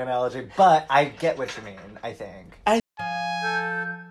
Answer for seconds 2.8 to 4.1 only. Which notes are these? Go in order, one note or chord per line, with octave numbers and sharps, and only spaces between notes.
F3 G#5
A4 G6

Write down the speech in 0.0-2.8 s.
analogy, but I get what you mean. I think. I